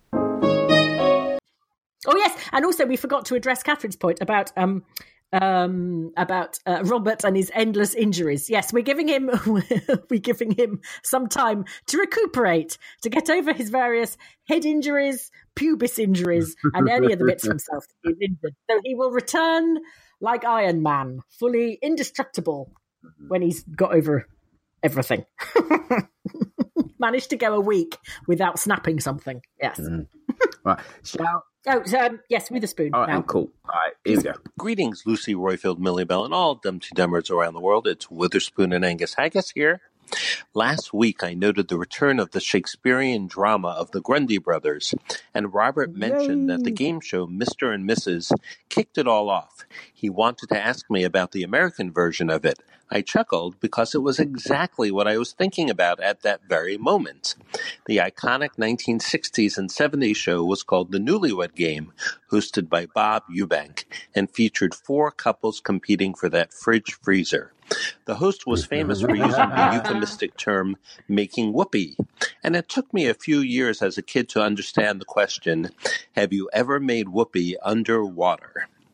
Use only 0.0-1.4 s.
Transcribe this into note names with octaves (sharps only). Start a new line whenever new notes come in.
A3 C4 D#4 G#4
D#3 G#3 D#4 G#4 C#5
D#3 G#3 D#4 G#4 D#5
C4 F#4 C5 C#5 E5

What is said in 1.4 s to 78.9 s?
Oh yes, and also we forgot to address Catherine's point about um um about uh, Robert and his endless injuries. Yes, we're giving him we're giving him some time to recuperate, to get over his various head injuries, pubis injuries, and any other bits of himself that he's injured. So he will return like Iron Man, fully indestructible when he's got over everything. Managed to go a week without snapping something. Yes. Right, shall Oh, so, um, yes, Witherspoon. all right, now. cool. All right, here we go. Greetings, Lucy Roifield, Millie Bell, and all Dumpty Dummers around the world. It's Witherspoon and Angus Haggis here. Last week, I noted the return of the Shakespearean drama of the Grundy brothers, and Robert mentioned that the game show Mr. and Mrs. kicked it all off. He wanted to ask me about the American version of it. I chuckled because it was exactly what I was thinking about at that very moment. The iconic 1960s and 70s show was called The Newlywed Game, hosted by Bob Eubank, and featured four couples competing for that fridge freezer. The host was famous for using the euphemistic term making whoopee, and it took me a few years as a kid to understand the question Have you ever made whoopee underwater?